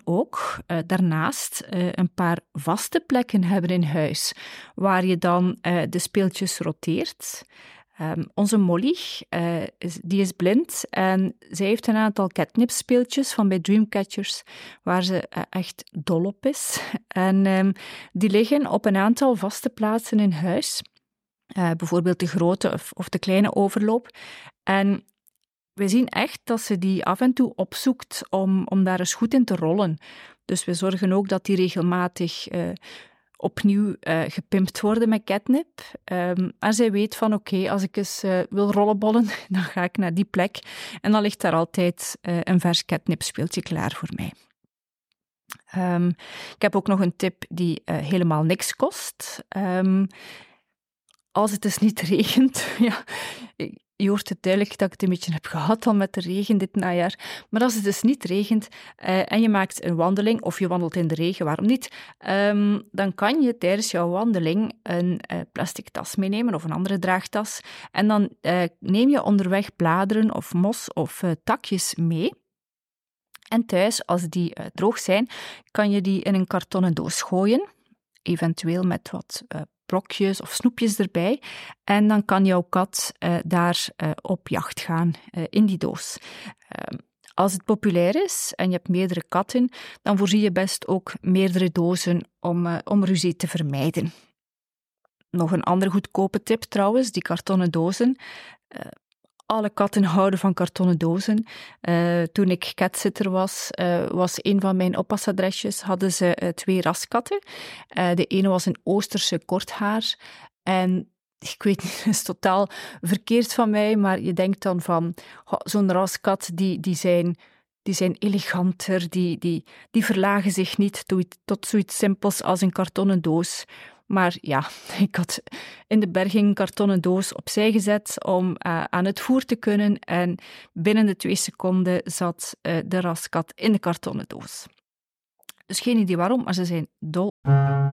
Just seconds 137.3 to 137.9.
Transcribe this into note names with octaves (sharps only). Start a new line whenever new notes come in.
C#3